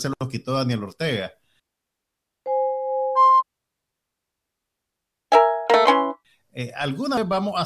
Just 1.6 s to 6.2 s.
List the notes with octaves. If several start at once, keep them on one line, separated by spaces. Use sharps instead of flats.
C5 G#5
C6
A#4 E5 G#5
A3 A#3
E3 C#4 C6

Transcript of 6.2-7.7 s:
Eh, ¿Alguna vez vamos a